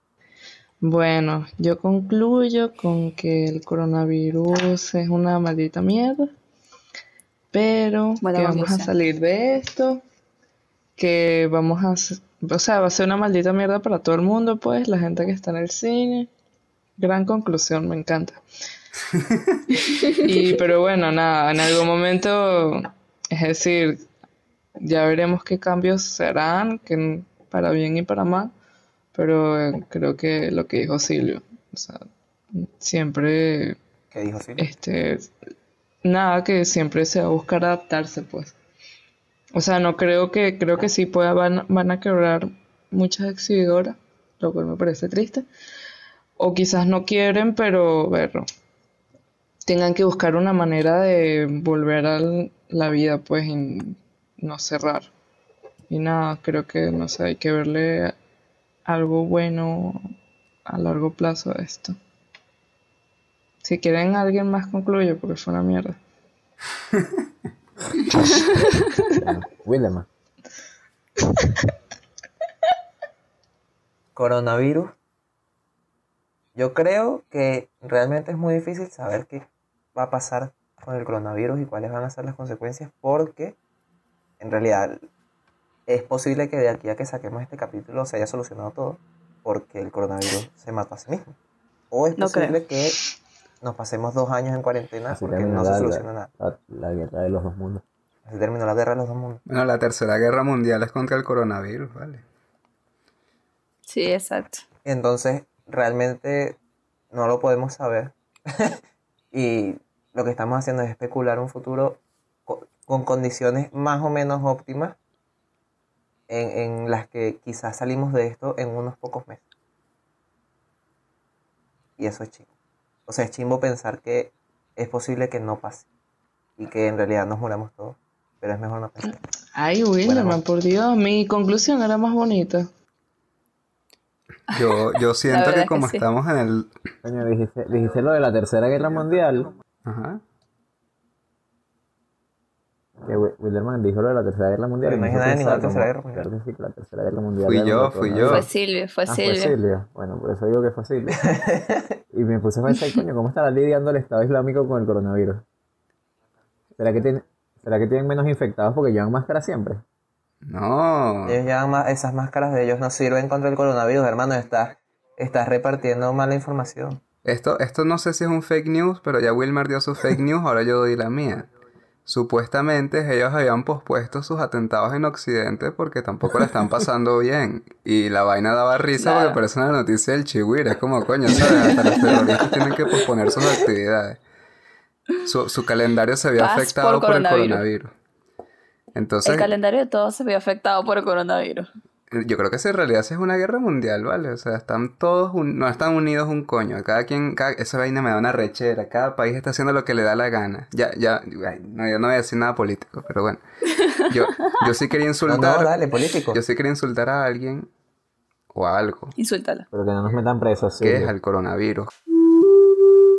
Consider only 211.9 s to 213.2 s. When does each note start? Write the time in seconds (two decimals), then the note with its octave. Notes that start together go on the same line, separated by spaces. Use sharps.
212.08 E4
212.42 G4
212.77 G4